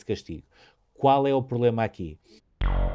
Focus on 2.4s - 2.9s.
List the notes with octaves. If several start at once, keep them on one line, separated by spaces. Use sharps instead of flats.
F#1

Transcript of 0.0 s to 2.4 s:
castigo. Qual é o problema aqui?